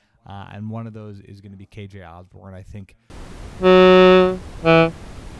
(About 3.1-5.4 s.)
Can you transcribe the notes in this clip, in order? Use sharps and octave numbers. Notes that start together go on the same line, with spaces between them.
F#3
E3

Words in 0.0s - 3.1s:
uh, and one of those is going to be KJ Osborn. I think